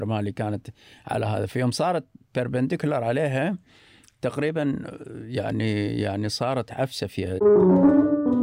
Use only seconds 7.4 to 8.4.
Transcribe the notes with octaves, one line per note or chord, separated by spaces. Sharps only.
G#3
F#3
C#4
D4
D4
B3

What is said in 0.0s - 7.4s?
مالي كانت على هذا. في يوم صارت perpendicular عليها تقريبا يعني يعني صارت عفسة فيها.